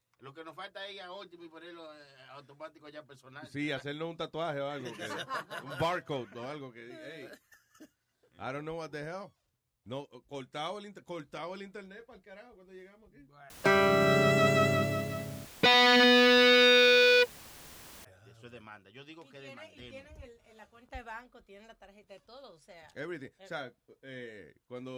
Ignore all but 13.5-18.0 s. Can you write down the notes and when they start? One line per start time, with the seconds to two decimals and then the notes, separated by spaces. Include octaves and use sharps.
13.65 F2 G#2 C#3 G3 E5
15.64 B4 F#5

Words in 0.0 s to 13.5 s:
Lo que nos falta es a último y ponerlo eh, automático ya personal. Sí, hacernos un tatuaje o algo. que- un barcode o algo que diga, hey, I don't know what the hell. No, cortado el, inter- cortado el internet para el carajo cuando llegamos aquí.